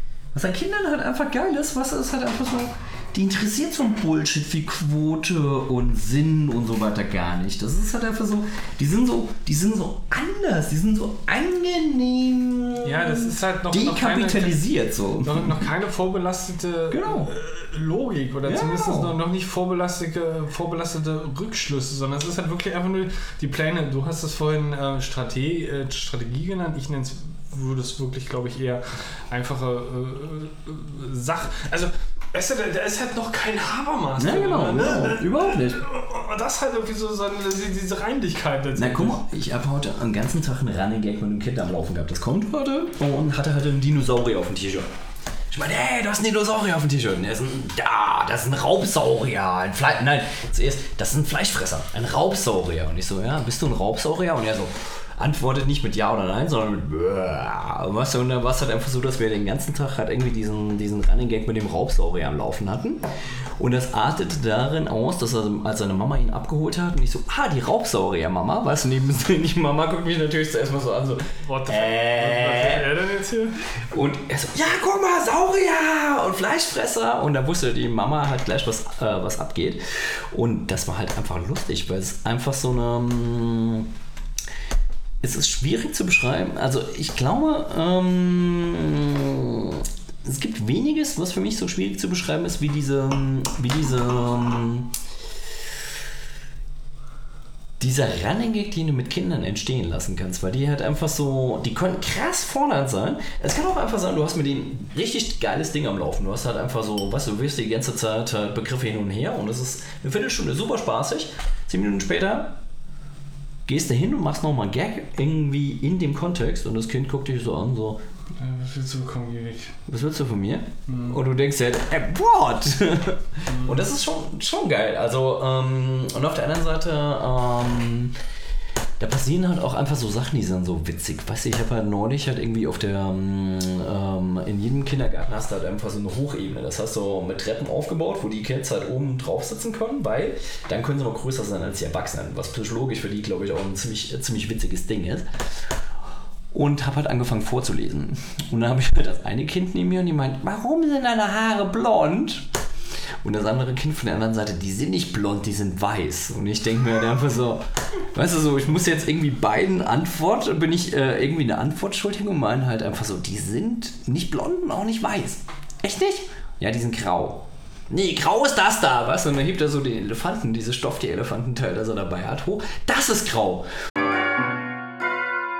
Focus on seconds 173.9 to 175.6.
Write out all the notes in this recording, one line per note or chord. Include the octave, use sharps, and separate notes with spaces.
G2 C#5 D6
F4 F#4 C#5
B2
F4 B4 F5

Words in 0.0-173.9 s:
Was an Kindern halt einfach geil ist, was ist halt einfach so. Die interessiert so ein Bullshit wie Quote und Sinn und so weiter gar nicht. Das ist halt einfach so. Die sind so, die sind so anders, die sind so angenehm Ja, das ist halt noch, noch keine, dekapitalisiert so. noch, noch keine vorbelastete Genau. äh, Logik oder Ja, zumindest genau. noch, nicht vorbelastete, vorbelastete Rückschlüsse, sondern es ist halt wirklich einfach nur die Pläne. Du hast es vorhin äh, Strategie, äh, Strategie genannt, ich nenne es würde es wirklich, glaube ich, eher einfache äh, äh, Sach. Also, weißt du, da, da ist halt noch kein Habermas. Ja, genau, ne? genau. Überhaupt nicht. Das halt irgendwie so, so diese Reinlichkeit Na guck mal, ich habe heute einen ganzen Tag einen Running Gag mit einem Kind am Laufen gehabt. Das kommt heute und hatte halt einen Dinosaurier auf dem T-Shirt. Ich meine, hey, du hast einen Dinosaurier auf dem T-Shirt. Und Der ist ein, ja, das ist ein Raubsaurier. Ein Fle Nein, zuerst, das ist ein Fleischfresser. Ein Raubsaurier. Und ich so, ja, bist du ein Raubsaurier? Und er so, antwortet nicht mit Ja oder Nein, sondern mit Bäh. Und weißt du, und es halt einfach so, dass wir den ganzen Tag halt irgendwie diesen, diesen Running Gag mit dem Raubsaurier am Laufen hatten. Und das artete darin aus, dass er, als seine Mama ihn abgeholt hat, und ich so, ah, die Raubsaurier-Mama, weißt du, neben die Mama guckt mich natürlich zuerst mal so an, so, What the Äh. Was er denn jetzt hier? und er so, ja, guck mal, Saurier und Fleischfresser. Und da wusste die Mama halt gleich, was, äh, was abgeht. Und das war halt einfach lustig, weil es einfach so eine. Es ist schwierig zu beschreiben. Also ich glaube, ähm, es gibt weniges, was für mich so schwierig zu beschreiben ist, wie diese, wie diese, ähm, dieser Running Gag, den du mit Kindern entstehen lassen kannst, weil die halt einfach so, die können krass fordernd sein. Es kann auch einfach sein, du hast mit denen richtig geiles Ding am Laufen. Du hast halt einfach so, weißt du, du wirst die ganze Zeit halt Begriffe hin und her und es ist eine Viertelstunde super spaßig. Zehn Minuten später gehst du hin und machst nochmal einen Gag irgendwie in dem Kontext und das Kind guckt dich so an, so, Was willst du bekommen, Gierig? was willst du von mir? Und du denkst halt, äh, what? und das ist schon, schon geil. Also, ähm, und auf der anderen Seite, ähm, da passieren halt auch einfach so Sachen, die sind so witzig. Weißt du, ich habe halt neulich halt irgendwie auf der, ähm, ähm, in jedem Kindergarten hast du halt einfach so eine Hochebene. Das hast du mit Treppen aufgebaut, wo die Kids halt oben drauf sitzen können, weil dann können sie noch größer sein als die Erwachsenen, was psychologisch für die, glaube ich, auch ein ziemlich, ziemlich witziges Ding ist. Und habe halt angefangen vorzulesen. Und dann habe ich halt das eine Kind neben mir und die meint, warum sind deine Haare blond? Und das andere Kind von der anderen Seite, die sind nicht blond, die sind weiß. Und ich denke mir halt einfach so, weißt du so, ich muss jetzt irgendwie beiden Antwort, bin ich äh, irgendwie eine Antwort schuldig und meine halt einfach so, die sind nicht blond und auch nicht weiß. Echt nicht? Ja, die sind grau. Nee, grau ist das da, weißt du? Und dann hebt er so den Elefanten, dieses Stofftier-Elefantenteil, das er dabei hat, hoch. Das ist grau.